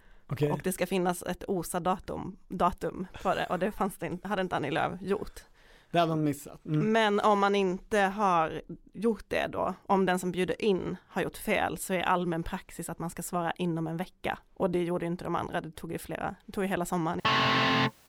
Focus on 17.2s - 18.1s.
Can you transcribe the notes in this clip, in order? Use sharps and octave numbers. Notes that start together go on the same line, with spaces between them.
C3 A3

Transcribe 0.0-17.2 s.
Okay. Och det ska finnas ett OSA-datum datum på det och det, fanns det, hade inte Annie Lööf gjort. Det hade man missat. Mm. Men om man inte har gjort det då, om den som bjuder in har gjort fel så är allmän praxis att man ska svara inom en vecka. Och det gjorde inte de andra, det tog ju flera, det tog ju hela sommaren